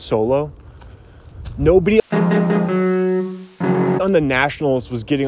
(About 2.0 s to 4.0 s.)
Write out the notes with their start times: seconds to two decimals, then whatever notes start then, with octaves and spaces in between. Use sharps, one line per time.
2.12 F2 F3 G#3
2.31 G#3
2.50 G#3
2.69 F#3
3.60 F2 C#3 F#3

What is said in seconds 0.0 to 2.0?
solo. Nobody